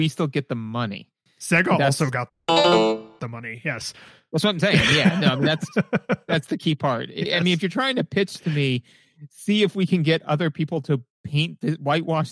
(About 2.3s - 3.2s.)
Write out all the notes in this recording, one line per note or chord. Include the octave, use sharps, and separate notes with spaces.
E3
D4
F3
A2